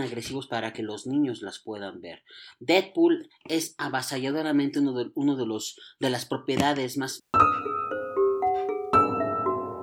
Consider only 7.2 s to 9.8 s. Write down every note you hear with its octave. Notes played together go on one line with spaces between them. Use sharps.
E6
B4 D#6
G#4
C5
G4
F#5
G#4
G#4 E6
E5
F#4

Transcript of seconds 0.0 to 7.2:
agresivos para que los niños las puedan ver. Deadpool es avasalladoramente uno de, uno de, los, de las propiedades más,